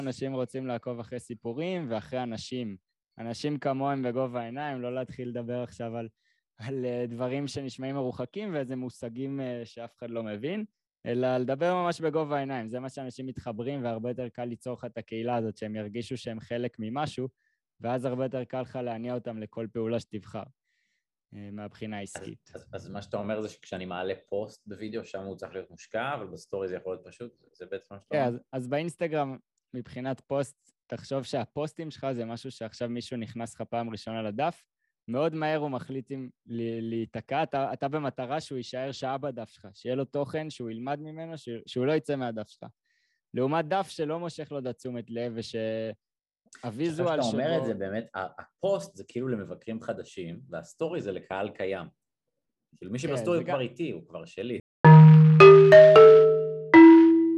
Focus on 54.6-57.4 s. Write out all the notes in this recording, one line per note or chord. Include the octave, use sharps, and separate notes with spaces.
D#3
G4
D#5
A4
E4